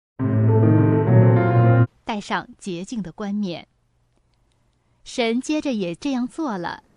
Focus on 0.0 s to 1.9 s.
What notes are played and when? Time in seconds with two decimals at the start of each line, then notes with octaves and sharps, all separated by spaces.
0.19 A2 C3
0.33 C3
0.48 A3
0.63 D#3
0.78 C3
0.92 A3
1.06 A#2 F#3
1.22 C4
1.36 F4
1.51 A#2 F4
1.65 C4